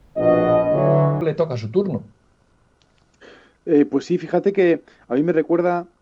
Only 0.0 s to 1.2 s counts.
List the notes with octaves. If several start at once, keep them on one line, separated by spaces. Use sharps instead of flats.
A#1 B2 D#5
D3 E3 F#3